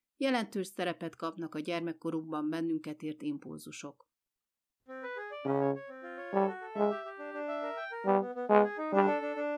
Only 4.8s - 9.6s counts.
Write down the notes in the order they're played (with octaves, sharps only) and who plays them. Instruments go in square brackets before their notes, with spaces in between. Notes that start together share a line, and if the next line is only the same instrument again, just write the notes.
[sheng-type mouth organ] C4
B4
G#4
D5
[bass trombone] C#3 [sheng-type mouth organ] C#4
[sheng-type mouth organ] C#5
C#5
C4
F4
C#5
[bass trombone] G3 [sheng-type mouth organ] A4
[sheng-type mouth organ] F#4
A4
[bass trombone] G#3 [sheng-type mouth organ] E5
[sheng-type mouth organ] G4
G4
D4
D4
E5
A#4
G5
A#4
[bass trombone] G3 [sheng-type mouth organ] B3
[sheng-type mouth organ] B3
B3
[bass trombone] G#3 [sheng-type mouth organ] B3
[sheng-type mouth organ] G#4
D#4
[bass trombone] G3 [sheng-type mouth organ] D4
[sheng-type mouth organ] A4
D4
D4